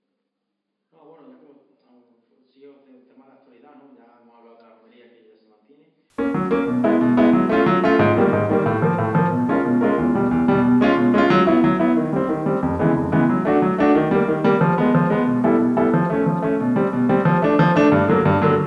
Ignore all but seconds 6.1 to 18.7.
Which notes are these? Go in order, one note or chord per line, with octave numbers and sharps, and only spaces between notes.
A#3 C#4
F#3
A#3 C#4
B2
G#3 B3 E4
B2
G#3 B3 E4
F#3
A3 C#4 F4
F#3
A3 C#4 F4
G#2
D#3 G3 A#3
G#2
D#3 G3 A#3
A2
F3 A#3
A2
F3 A#3
B2
G#3 C#4 F4 A#4
B2
G#3 C#4 F4 A#4
E2
B2 G3
E2
B2 G3
B2
G#3 C#4 F4
B2
G#3 C#4 F4
F#3
B3 E4
F#3
B3 E4
D#3
G3 C4
D#3
G3 C4
F2
C#3 E3 G#3 B3
F2
C#3 E3 G#3 B3
F#3
A3 D4 F#4
F#3
A3 D4 F#4
D#3
G3 A#3
D#3
G3 A#3
F3
G#3 B3
F3
G#3 B3
B2
G3 B3 E4 A4
B2
G3 B3 E4 A4
F3
A3 C#4
F3
A3 C#4
B2
G3 C4
B2
G3 C4
F3
A3 D4
F3
A3 D4
G2
D3 F#3 A#3
G2
D3 F#3 A#3